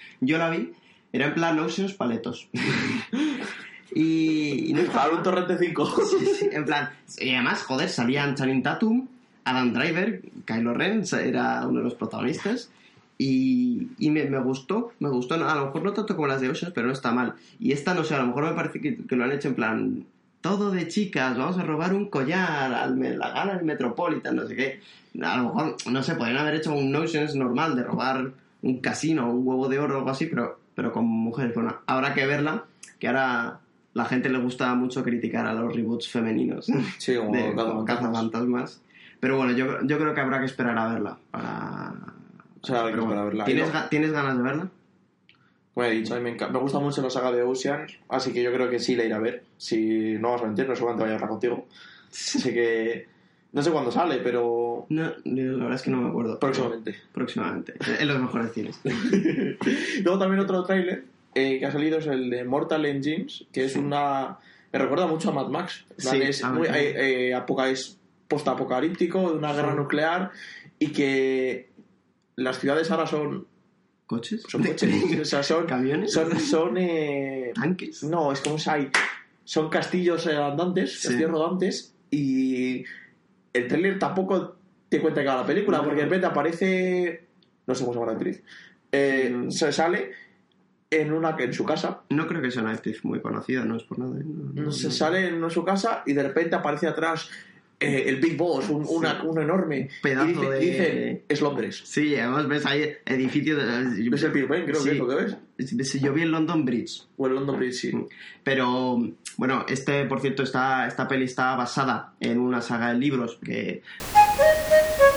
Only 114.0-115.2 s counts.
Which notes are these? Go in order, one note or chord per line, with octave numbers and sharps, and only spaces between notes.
G#5
C#5
D#5
D#5
C#5